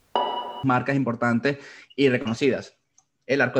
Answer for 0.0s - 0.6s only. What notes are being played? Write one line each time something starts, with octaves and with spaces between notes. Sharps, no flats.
B5